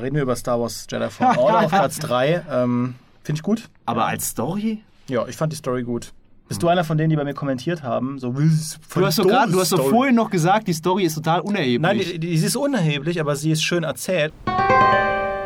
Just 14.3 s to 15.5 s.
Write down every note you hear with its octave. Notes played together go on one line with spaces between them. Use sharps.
F#4
G4
C5
D#5
D5